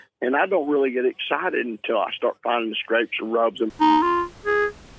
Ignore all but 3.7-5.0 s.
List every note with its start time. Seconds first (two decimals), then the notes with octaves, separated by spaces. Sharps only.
3.81 D#4
4.02 F4
4.46 G#4